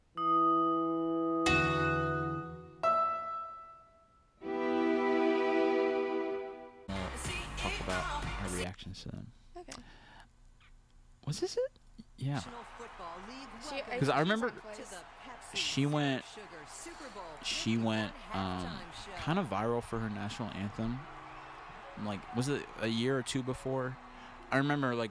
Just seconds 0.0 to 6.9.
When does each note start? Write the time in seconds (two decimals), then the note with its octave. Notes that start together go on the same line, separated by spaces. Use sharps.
0.17 E3 D#6
1.46 E2 D3 F#4
2.83 E5
4.44 B3 E4 G4 B4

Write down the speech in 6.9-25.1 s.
we'll talk about our reactions to them. Okay. Was this it? Yeah. Because I remember she she went she went um kind of viral for her national anthem. Like was it a year or two before? I remember like